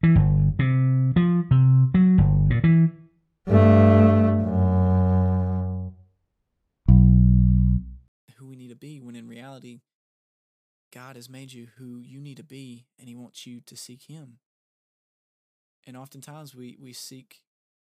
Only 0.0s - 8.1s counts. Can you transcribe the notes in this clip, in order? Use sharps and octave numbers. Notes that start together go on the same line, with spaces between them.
E3
G1
C3
F3
C3
F#3
G1
A#2
E3
G2 A3
F#2
B1